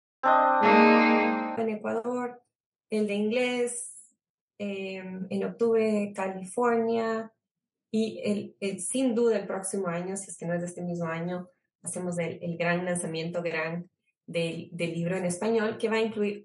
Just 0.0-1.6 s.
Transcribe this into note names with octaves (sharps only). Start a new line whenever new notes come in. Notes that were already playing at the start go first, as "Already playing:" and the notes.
C4 D4 D#5
G#3 A#3 D#4